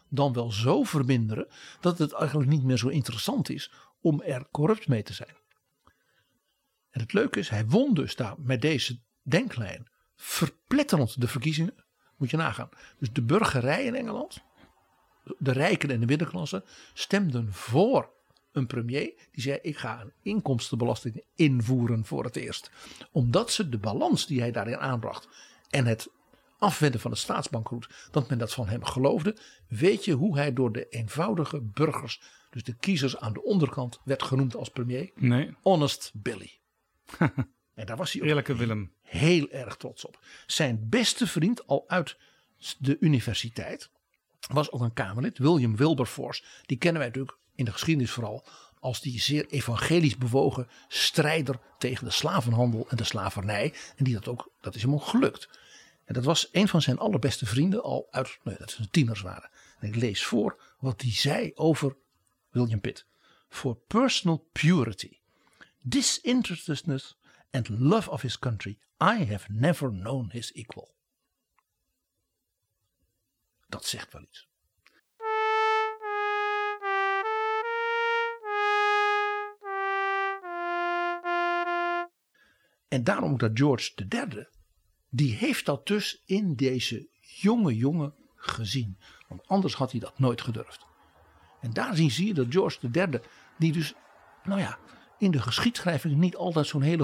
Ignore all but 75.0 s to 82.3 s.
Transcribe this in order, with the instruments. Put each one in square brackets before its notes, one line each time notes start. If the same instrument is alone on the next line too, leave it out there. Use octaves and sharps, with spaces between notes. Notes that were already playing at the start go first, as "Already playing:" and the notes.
[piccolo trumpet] A4
G#4
G4
A4
A#4
G#4
G4
F4
F4
F4